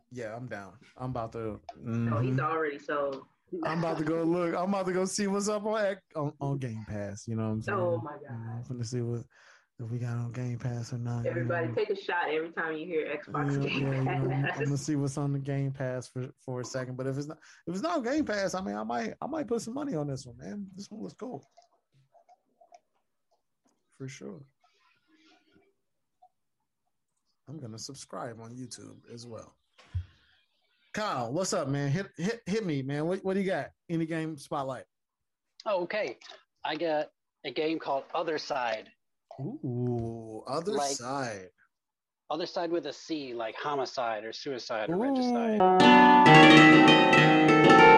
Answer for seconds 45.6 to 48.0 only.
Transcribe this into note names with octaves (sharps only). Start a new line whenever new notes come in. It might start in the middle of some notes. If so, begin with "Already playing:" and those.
Already playing: F#3
B3 D4
D#3 E5
C#5
D5
D#5
E5
F#3 A3 C4
D#5
D#3 D#5 E5
A4
F#3 A3 C4
A4
A#4